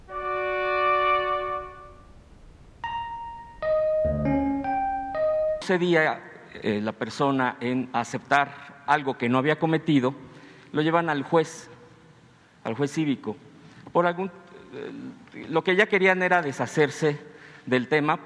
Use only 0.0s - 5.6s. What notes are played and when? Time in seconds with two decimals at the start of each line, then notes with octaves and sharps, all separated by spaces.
0.11 F#4 D5
2.84 A#5
3.62 D#5
4.05 D2
4.25 C#4
4.64 G5
5.15 D#5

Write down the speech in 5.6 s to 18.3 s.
cedía eh, la persona en aceptar algo que no había cometido, lo llevan al juez, al juez cívico, por algún lo que ya querían era deshacerse del tema